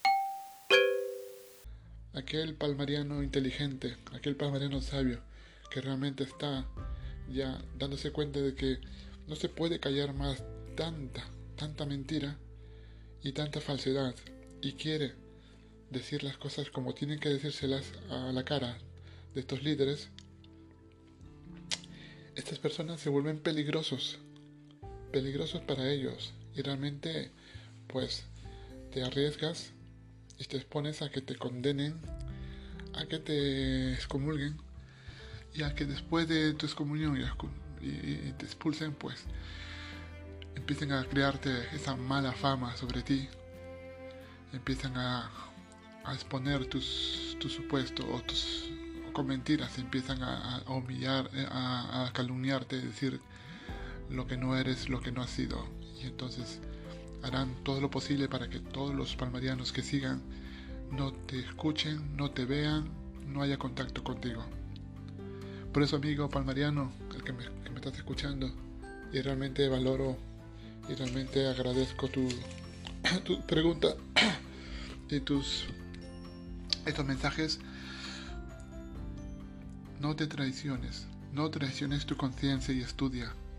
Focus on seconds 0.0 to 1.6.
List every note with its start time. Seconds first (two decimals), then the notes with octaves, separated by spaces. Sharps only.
0.05 G5
0.71 G4 B4 C5 G#6 D7